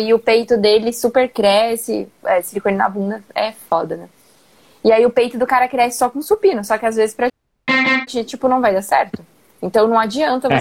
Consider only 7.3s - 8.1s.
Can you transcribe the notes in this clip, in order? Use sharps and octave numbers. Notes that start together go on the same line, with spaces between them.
C4
C4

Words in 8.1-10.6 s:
ti, tipo, não vai dar certo. Então não adianta é.